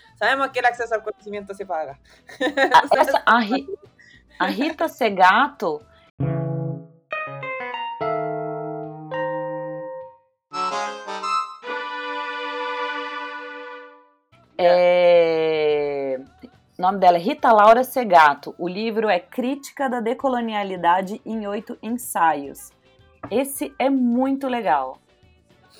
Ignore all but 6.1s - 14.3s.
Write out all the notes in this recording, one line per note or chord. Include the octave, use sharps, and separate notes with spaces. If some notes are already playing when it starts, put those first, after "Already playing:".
C#3 E3
D#5
C#3
C5
B3
A#5
D#3 A4 E5 F5
C5 A#5
D3 F#3 E6
G#3 C#4 F5
C5
G3 D#4 A4
C6 D#6 E6
D4 B4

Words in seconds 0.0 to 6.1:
Sabemos que el acceso al conocimiento se paga. A, essa, a, a Rita Segato